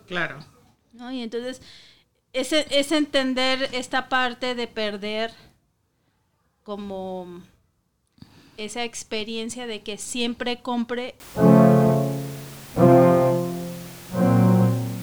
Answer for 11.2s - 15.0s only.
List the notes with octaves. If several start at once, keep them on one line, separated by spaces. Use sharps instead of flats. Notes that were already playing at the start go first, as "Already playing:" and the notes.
C#3 F3 A3 C#4
C3 F3 C4
A#2 F#3 C4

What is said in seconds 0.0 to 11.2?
claro. ¿no? Y entonces es, es entender esta parte de perder como esa experiencia de que siempre compre